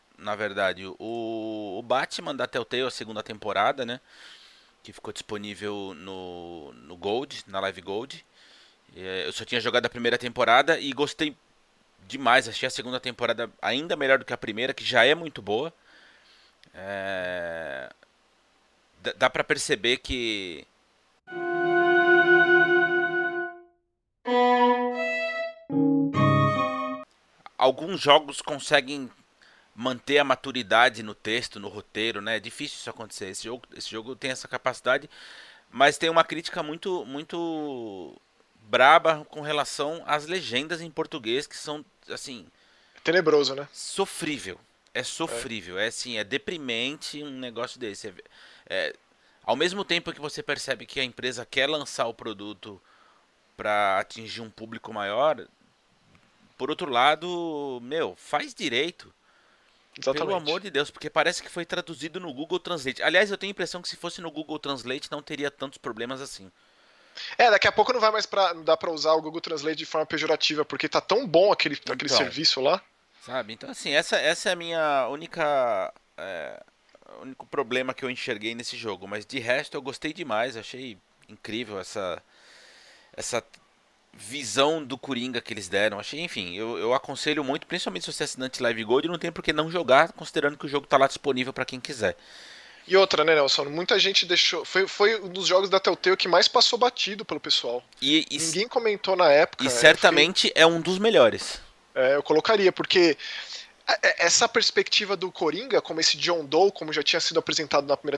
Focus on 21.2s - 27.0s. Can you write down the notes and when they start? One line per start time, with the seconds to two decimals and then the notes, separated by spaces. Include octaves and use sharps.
21.32 F4 F#5
24.26 B3
24.93 E5
25.70 D#3 C#4
26.14 G#2 C#3 G3 D#5 C#6
26.56 C4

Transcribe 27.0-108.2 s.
alguns jogos conseguem manter a maturidade no texto, no roteiro, né? É difícil isso acontecer. Esse jogo, esse jogo tem essa capacidade, mas tem uma crítica muito, muito braba com relação às legendas em português que são assim tenebroso, né? Sofrível. É sofrível, é, é assim, é deprimente um negócio desse. É, é, ao mesmo tempo que você percebe que a empresa quer lançar o produto para atingir um público maior, por outro lado, meu, faz direito. Exatamente. Pelo amor de Deus, porque parece que foi traduzido no Google Translate. Aliás, eu tenho a impressão que se fosse no Google Translate não teria tantos problemas assim. É, daqui a pouco não vai mais pra, não dá pra usar o Google Translate de forma pejorativa, porque tá tão bom aquele, então, aquele serviço lá. Sabe? Então, assim, essa, essa é a minha única. É, único problema que eu enxerguei nesse jogo. Mas de resto, eu gostei demais. Achei incrível essa. Essa visão do Coringa que eles deram. Achei, enfim, eu, eu aconselho muito, principalmente se você é assinante Live Gold, não tem por que não jogar, considerando que o jogo está lá disponível para quem quiser. E outra, né, Nelson? Muita gente deixou. Foi, foi um dos jogos da Telltale que mais passou batido pelo pessoal. E, e Ninguém comentou na época. E certamente é um dos melhores. É, eu colocaria, porque essa perspectiva do Coringa, como esse John Doe, como já tinha sido apresentado na primeira